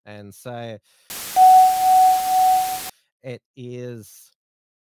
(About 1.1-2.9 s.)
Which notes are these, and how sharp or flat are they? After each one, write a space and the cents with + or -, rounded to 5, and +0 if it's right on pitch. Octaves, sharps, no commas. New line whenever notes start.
F#5 +15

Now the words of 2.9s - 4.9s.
it is